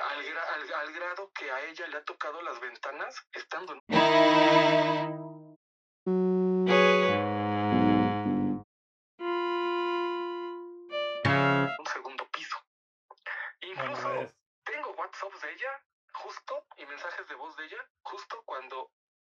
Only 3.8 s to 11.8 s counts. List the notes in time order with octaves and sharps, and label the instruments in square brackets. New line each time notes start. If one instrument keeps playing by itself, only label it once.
[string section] D#3 D#4 E4
[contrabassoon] F#3
[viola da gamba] G#4 B4 C#5
G#2
[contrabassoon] B1
G1
[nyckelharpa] F4 B5
D5
[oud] C#3 F3 [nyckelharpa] E5 F5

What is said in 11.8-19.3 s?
un segundo piso. Incluso tengo WhatsApps de ella, justo, y mensajes de voz de ella, justo cuando